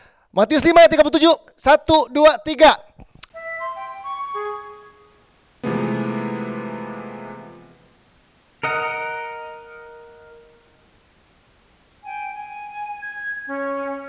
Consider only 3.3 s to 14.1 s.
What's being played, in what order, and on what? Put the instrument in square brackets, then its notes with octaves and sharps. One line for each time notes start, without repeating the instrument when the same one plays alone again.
[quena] E5
C6
G5
C#6
G#4
[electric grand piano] C3 E3 F3 G#3 A3 B3
[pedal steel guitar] A#4 D#5 F#5
[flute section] G5 G#5
G#5
G#6
C#4 C#5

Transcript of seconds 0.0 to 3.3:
Matius 5 ayat 37. 1 2 3.